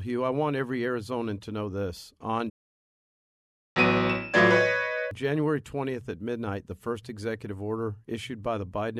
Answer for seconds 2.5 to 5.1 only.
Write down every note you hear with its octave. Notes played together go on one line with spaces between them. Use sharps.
A1 F#3 B3 D7 D#7
E7
A2 E3 F#3 F4 D5 G#6
B4 C#5 D#5